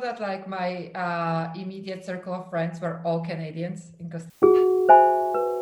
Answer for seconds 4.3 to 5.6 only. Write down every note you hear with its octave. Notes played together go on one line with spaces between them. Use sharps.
F#4 G#4
C5 E5 G#5 B5
B4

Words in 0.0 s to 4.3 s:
that like my uh, immediate circle of friends were all Canadians in Costa